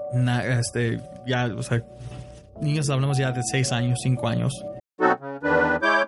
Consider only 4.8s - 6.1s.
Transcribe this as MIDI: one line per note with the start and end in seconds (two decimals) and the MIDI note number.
5.01 5.12 47
5.01 5.12 54
5.01 5.12 60
5.01 5.12 63
5.01 5.12 66
5.01 5.12 69
5.20 5.37 49
5.43 5.76 40
5.43 5.76 51
5.43 5.76 62
5.43 5.76 71
5.82 6.02 56
5.82 6.02 64
5.82 6.02 73
5.82 6.02 86
5.82 6.02 91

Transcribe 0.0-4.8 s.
este, ya, niños hablamos ya de 6 años, 5 años,